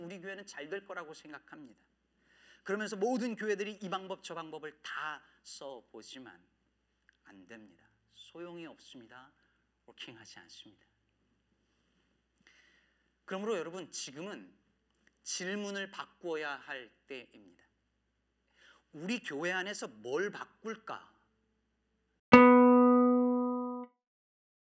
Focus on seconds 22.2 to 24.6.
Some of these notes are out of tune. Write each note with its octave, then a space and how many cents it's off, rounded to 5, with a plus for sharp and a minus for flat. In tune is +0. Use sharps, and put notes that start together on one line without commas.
B3 +5